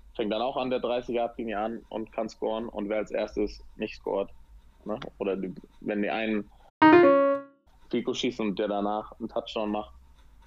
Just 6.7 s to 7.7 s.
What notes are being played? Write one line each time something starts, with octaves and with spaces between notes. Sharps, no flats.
D#4
F4
C#4